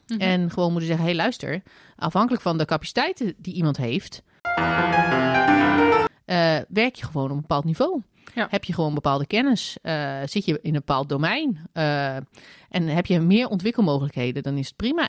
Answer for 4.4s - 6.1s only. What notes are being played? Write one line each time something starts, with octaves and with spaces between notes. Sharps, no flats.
F5
E2
F3
G#5
C3
G5
G2
A1
A#4
A4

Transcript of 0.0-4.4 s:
Mhm. En gewoon moeten zeggen, hé hey, luister. Afhankelijk van de capaciteiten die iemand heeft...